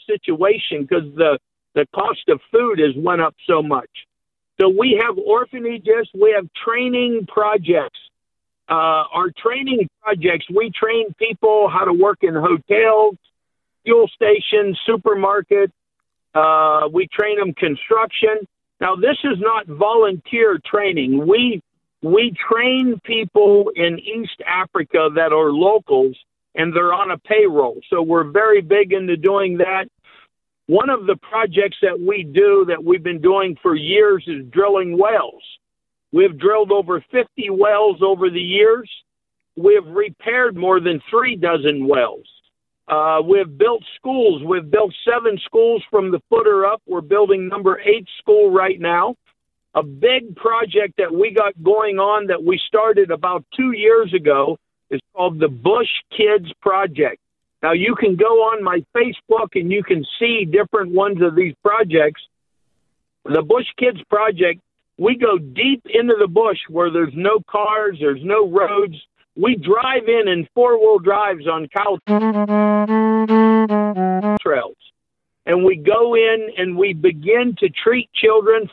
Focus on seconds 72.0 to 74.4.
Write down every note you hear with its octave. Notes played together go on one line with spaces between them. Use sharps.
G#3
A3
G#3
G#3
A3
A3
G#3
F#3
G#3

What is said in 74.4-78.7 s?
trails. And we go in and we begin to treat children